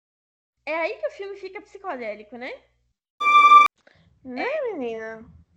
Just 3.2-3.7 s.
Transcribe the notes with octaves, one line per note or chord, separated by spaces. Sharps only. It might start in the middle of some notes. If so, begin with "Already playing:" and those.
Already playing: D6